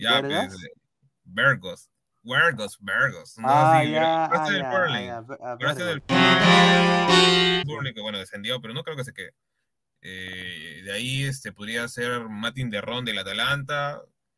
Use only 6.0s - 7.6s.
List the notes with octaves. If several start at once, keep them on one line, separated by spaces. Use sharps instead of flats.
C3 F3 F#3
F3 G3 G#3
F3 F#4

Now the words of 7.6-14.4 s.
Burnley que, bueno, descendió, pero no creo que se quede. Eh, de ahí este, podría ser Martin Derrón del Atalanta.